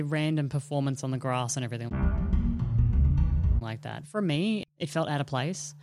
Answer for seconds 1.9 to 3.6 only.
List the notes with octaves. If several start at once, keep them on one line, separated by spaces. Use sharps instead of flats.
C2
E3
F#3
A#3
E3
A#2
B3
C#2
D4
E3
F2
A#1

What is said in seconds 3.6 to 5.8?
like that? For me, it felt out of place.